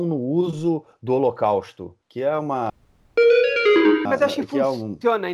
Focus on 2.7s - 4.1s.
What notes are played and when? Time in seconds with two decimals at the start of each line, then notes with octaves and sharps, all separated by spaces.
3.17 A#4
3.30 B4
3.44 C#5
3.56 A#4
3.65 G#4
3.76 E4
3.85 D#4